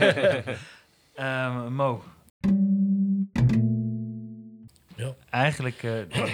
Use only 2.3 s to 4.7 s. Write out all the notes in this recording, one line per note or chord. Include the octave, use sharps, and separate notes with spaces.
F#3 G3
A1 B2
A#2 A3